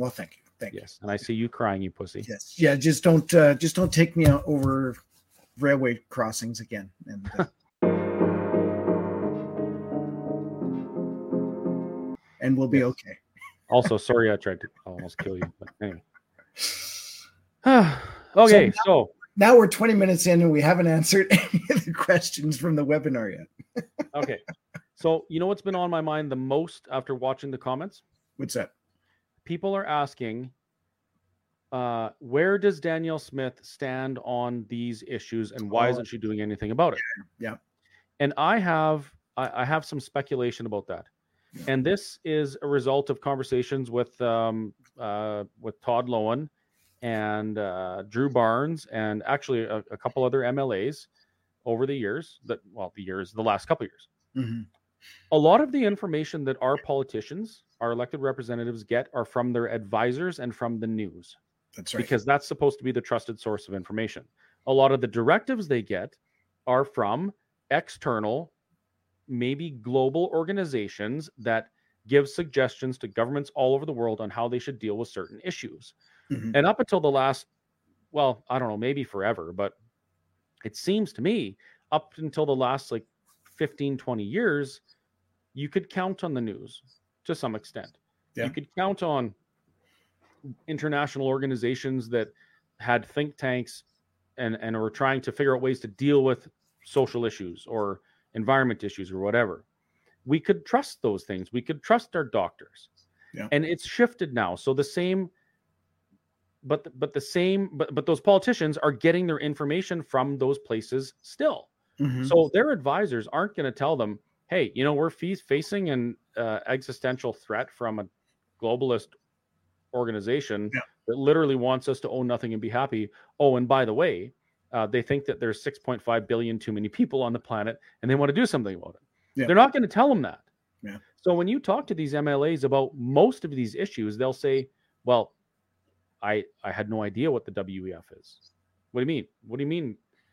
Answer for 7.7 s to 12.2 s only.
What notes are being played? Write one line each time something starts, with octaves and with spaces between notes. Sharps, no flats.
G2 F3 G#3 D#4 A#4
G2 F3 G#3 D#4 A#4
G2 F3 G#3 D#4 A#4
G2 F3 G#3 D#4 A#4
D3 G#3 D#4
D3 G#3 D#4
D3 G#3 D#4
D3 G#3 D#4
C3 F3 G#3
C3 F3 G#3
C3 F3 G#3
C3 F3 G#3